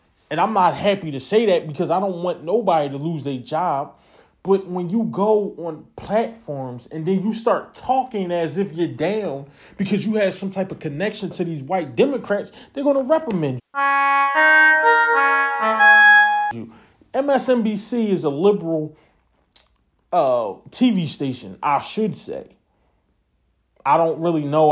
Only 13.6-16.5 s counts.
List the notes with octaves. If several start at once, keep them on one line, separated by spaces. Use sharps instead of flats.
C#4
D#4
A#4
C#4
A3
G#5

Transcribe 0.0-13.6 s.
And I'm not happy to say that because I don't want nobody to lose their job. But when you go on platforms and then you start talking as if you're down because you have some type of connection to these white Democrats, they're going to reprimand